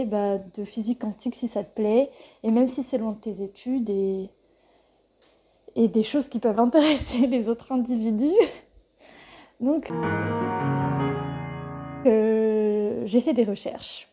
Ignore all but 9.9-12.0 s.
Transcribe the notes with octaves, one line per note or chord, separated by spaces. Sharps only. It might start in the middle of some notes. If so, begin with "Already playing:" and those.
Already playing: E3 A#3
G#2
A#3
F#3
C#3
E2
G#4